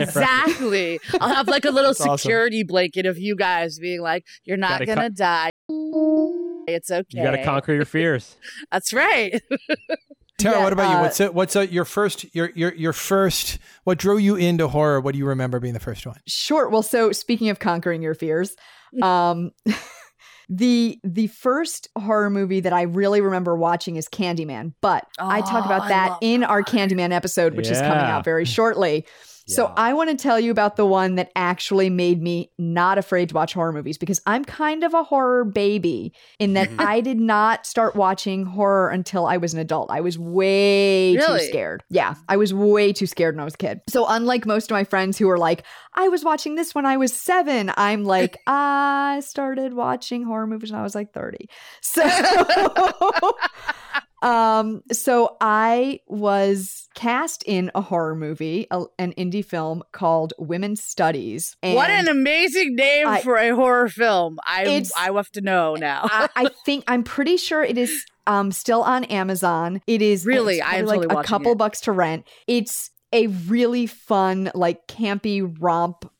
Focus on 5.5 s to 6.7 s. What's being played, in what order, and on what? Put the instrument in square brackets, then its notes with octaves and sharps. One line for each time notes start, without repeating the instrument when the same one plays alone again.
[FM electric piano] D#4
[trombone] D#4 [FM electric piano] E4
[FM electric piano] F4